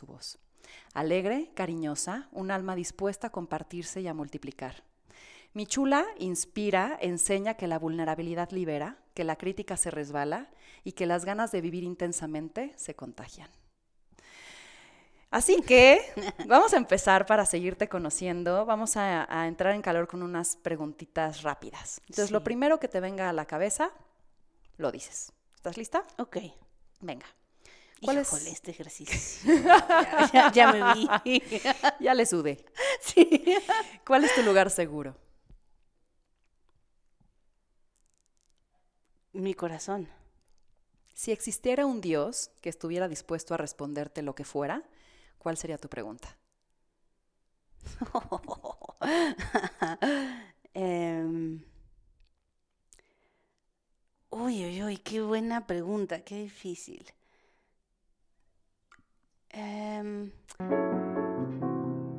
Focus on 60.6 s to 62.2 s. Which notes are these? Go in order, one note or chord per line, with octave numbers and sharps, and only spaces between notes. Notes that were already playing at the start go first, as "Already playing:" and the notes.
Already playing: F#3
C#4 E4 A4 C#5
F#3
C#4 E4 A4 C#5
C3
E3 C4 F#4
C3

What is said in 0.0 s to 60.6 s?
voz. Alegre, cariñosa, un alma dispuesta a compartirse y a multiplicar. Mi chula inspira, enseña que la vulnerabilidad libera, que la crítica se resbala y que las ganas de vivir intensamente se contagian. Así que vamos a empezar para seguirte conociendo. Vamos a, a entrar en calor con unas preguntitas rápidas. Entonces, Sí. lo primero que te venga a la cabeza, lo dices. ¿Estás lista? Ok. Venga. ¿Cuál es- Híjole, este ejercicio. ya, ya- ya me vi. Ya le sudé. sí. ¿Cuál es tu lugar seguro? Mi corazón. Si existiera un Dios que estuviera dispuesto a responderte lo que fuera, ¿cuál sería tu pregunta? Em, uy, uy, uy, qué buena pregunta, qué difícil. Em,